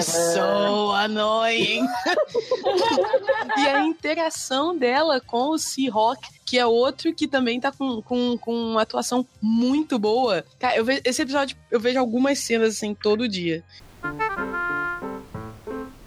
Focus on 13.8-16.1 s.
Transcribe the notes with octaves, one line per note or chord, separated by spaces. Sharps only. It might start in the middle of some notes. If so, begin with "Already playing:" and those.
D3 F4
A4
G4
G3 C4 F4 A4
F4
D3
G3 C4 A4
A2
A3 C4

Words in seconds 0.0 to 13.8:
Ah, so annoying. e a interação dela com o Seahawk, que é outro que também tá com, com, com uma atuação muito boa. Cara, eu vejo, esse episódio eu vejo algumas cenas assim todo dia.